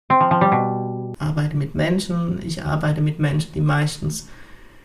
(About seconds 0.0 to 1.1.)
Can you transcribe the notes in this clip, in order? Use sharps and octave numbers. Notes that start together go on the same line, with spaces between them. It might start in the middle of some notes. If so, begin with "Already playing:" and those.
C4
F3
F3
G3
B2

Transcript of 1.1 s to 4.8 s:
arbeite mit Menschen, ich arbeite mit Menschen, die meistens,